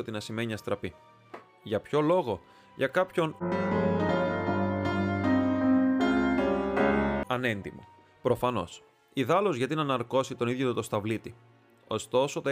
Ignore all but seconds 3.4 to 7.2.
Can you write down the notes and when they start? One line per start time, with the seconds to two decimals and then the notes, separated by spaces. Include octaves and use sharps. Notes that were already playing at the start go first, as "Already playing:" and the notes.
Already playing: G1 F3
3.52 G3
3.71 G1 G#3
3.99 D#4
4.09 G1 F4
4.46 G2 F4
4.85 G2 F4
5.23 C4 D#4
5.61 C4
5.99 C#2 F4
6.38 G3 C#4
6.77 C#2 C#4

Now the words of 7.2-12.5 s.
ανέντιμο. Προφανώς. Ιδάλως γιατί να ναρκώσει τον ίδιο το σταυλίτη. Ωστόσο, τα